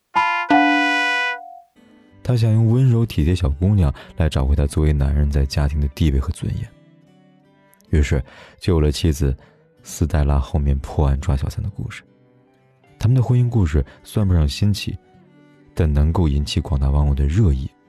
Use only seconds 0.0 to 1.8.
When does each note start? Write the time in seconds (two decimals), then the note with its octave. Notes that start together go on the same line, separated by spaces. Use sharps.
0.16 F4 A5 B5
0.50 D4 B4 F5 F#5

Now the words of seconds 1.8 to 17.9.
他想用温柔体贴小姑娘来找回他作为男人在家庭的地位和尊严。于是，就有了妻子斯黛拉后面破案抓小三的故事。他们的婚姻故事算不上新奇，但能够引起广大网友的热议，